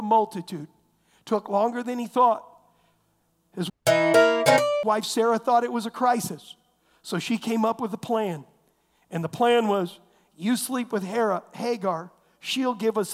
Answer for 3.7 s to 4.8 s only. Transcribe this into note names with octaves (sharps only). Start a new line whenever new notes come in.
E3 D#4 E4
A#3 E4 A#4
D#3 C4 C#4 D#4
D5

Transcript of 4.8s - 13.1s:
wife Sarah thought it was a crisis. So she came up with a plan. And the plan was you sleep with Hagar, she'll give us